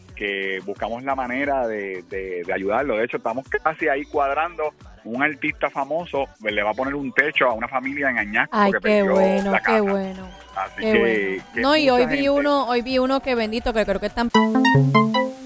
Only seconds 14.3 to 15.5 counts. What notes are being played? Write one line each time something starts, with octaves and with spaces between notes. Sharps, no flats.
A3 B5
C4
A#5
C#3
A3 C6
C4 B5